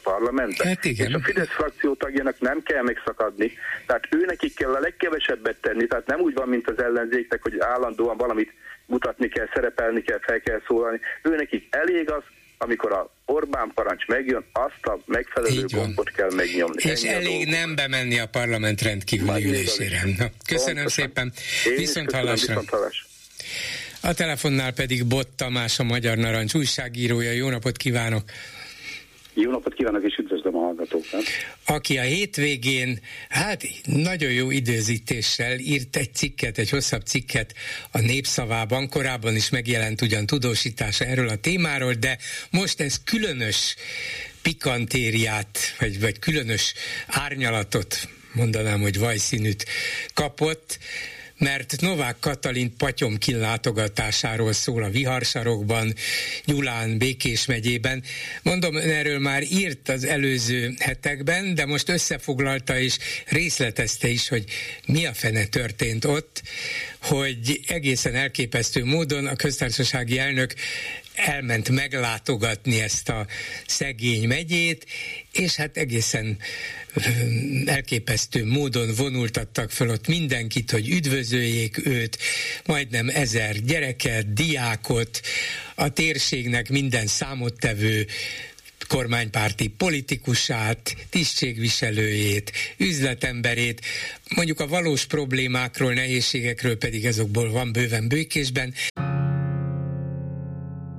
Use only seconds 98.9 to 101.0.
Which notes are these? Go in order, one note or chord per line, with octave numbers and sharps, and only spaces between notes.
F2 C#3 D#6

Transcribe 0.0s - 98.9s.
parlamentben. Hát igen. És a Fidesz frakció tagjának nem kell megszakadni, tehát ő nekik kell a legkevesebbet tenni, tehát nem úgy van, mint az ellenzéknek, hogy állandóan valamit mutatni kell, szerepelni kell, fel kell szólalni. Ő nekik elég az, amikor a Orbán parancs megjön, azt a megfelelő gombot kell megnyomni. És Ennyi elég nem bemenni a parlament rendkívüli ülésére. Na, köszönöm Pontosan. szépen. Viszont hallásra. Viszont hallásra. A telefonnál pedig Bott Tamás, a Magyar Narancs újságírója. Jó napot kívánok! Jó napot kívánok, és üdvözlöm a hallgatókat! Aki a hétvégén, hát nagyon jó időzítéssel írt egy cikket, egy hosszabb cikket a Népszavában, korábban is megjelent ugyan tudósítása erről a témáról, de most ez különös pikantériát, vagy, vagy különös árnyalatot mondanám, hogy vajszínűt kapott, mert Novák Katalin Patyomkin látogatásáról szól a Viharsarokban, Gyulán, Békés megyében. Mondom, erről már írt az előző hetekben, de most összefoglalta és részletezte is, hogy mi a fene történt ott, hogy egészen elképesztő módon a köztársasági elnök elment meglátogatni ezt a szegény megyét, és hát egészen elképesztő módon vonultattak fel ott mindenkit, hogy üdvözöljék őt, majdnem ezer gyereket, diákot, a térségnek minden számottevő kormánypárti politikusát, tisztségviselőjét, üzletemberét, mondjuk a valós problémákról, nehézségekről pedig azokból van bőven bőkésben,